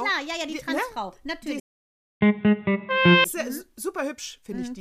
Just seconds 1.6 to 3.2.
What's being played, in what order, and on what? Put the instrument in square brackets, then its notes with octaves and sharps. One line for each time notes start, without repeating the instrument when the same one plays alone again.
[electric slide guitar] G#3
G#3
G3
[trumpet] C5
[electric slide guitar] F3